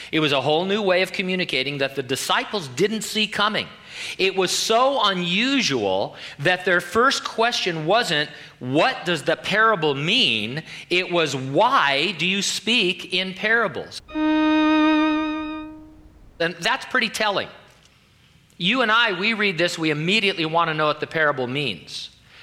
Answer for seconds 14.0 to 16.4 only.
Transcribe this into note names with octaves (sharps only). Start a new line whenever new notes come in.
D#4 D#6